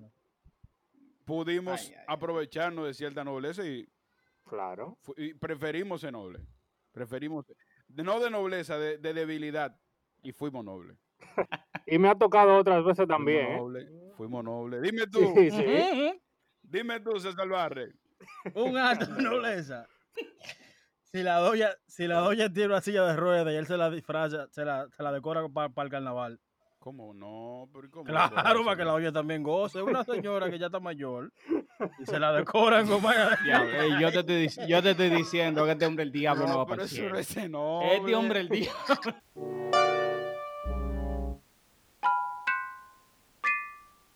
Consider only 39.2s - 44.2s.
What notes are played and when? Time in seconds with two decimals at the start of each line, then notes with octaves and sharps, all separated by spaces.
39.37 A#2 D3 F#4
39.73 D5 F5 F#5
40.65 B1 C#3 G3
42.03 G#5 B5 F6
42.47 C6 F#6 G6 B6 C#7 E7
43.44 D6 A6 B6 C7 D#7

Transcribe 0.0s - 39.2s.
no. Pudimos Ay, ay, ay. aprovecharnos de cierta nobleza y, Claro. y preferimos ser nobles. Preferimos, de- no de nobleza, de, de debilidad. Y fuimos nobles. Y me ha tocado otras veces también. Fuimos ¿eh? nobles. Fuimos nobles. Dime tú, Sí, sí. dime tú, César Barre. Un acto de nobleza. Si la doña, si la doña tiene una silla de ruedas y él se la disfraza, se la, se la decora para el carnaval. ¿Cómo no? ¿Pero cómo Claro, no? para que la doña también goce. Una señora que ya está mayor y se la decoran con más. Diablo, ey, yo, te estoy, yo te estoy diciendo que este hombre el diablo no, No, va para el cielo. no es ser noble. Este hombre el diablo